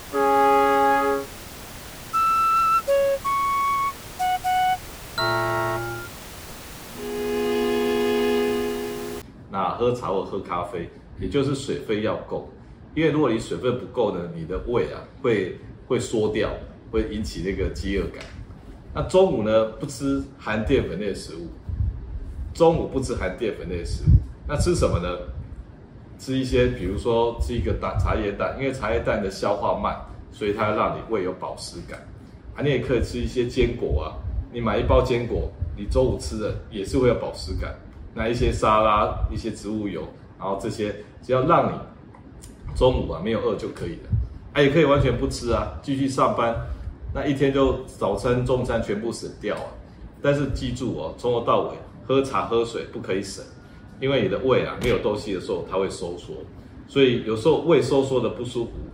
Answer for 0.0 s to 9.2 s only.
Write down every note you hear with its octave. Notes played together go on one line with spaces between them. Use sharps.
C#4 G#4
E6
C#5
C#6
F#5
F#5
A#2 A3 E5 A#5 F6
B3 F4 G#4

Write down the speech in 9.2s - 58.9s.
那喝茶或喝咖啡，也就是水分要够，因为如果你水分不够呢，你的胃啊会会缩掉，会引起那个饥饿感。那中午呢，不吃含淀粉类的食物。中午不吃含淀粉类的食物，那吃什么呢？吃一些，比如说吃一个蛋茶叶蛋，因为茶叶蛋的消化慢，所以它让你胃有饱食感。啊，你也可以吃一些坚果啊，你买一包坚果，你中午吃的也是会有饱食感。那一些沙拉、一些植物油，然后这些只要让你中午啊没有饿就可以了。啊，也可以完全不吃啊，继续上班，那一天就早餐、中餐全部省掉啊。但是记住哦，从头到尾。喝茶喝水不可以省，因为你的胃啊没有东西的时候，它会收缩，所以有时候胃收缩的不舒服